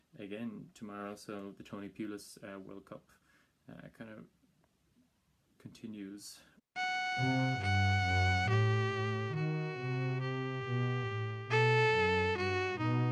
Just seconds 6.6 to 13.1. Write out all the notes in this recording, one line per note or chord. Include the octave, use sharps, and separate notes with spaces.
F#5
C3
G2 F#5
F#2
A2 G4
A2
D#3 F#4
C3
G4
B2
A2
B2 A4
F#2
G2 F#4
B2 D#4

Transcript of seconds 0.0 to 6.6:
again tomorrow. So the Tony Pulis uh, World Cup uh, kind of continues,